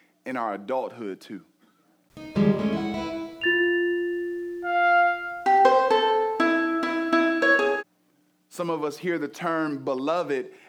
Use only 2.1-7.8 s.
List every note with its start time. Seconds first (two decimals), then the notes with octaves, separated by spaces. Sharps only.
2.17 D#4
2.35 B2 D3 D#3 F3 G3 G#3
2.58 E3 G#3 A3 C#4
2.73 E4 F#5
2.94 E4 B4
3.41 F4 A6 F7
4.65 F5
5.46 G4
5.65 C5
5.90 A4
6.40 E4
6.83 E4
7.13 E4
7.42 C#5
7.59 G#4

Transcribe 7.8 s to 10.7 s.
Some of us hear the term beloved